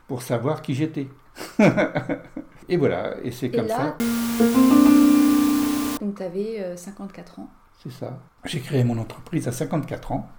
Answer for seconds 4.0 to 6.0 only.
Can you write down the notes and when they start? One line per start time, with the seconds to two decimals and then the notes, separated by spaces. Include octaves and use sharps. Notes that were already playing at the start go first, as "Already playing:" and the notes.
Already playing: A#3
4.40 A#3
4.54 C4
4.71 D4
4.86 D4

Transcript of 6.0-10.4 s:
donc, t'avais euh, 54 ans. C'est ça. J'ai créé mon entreprise à 54 ans.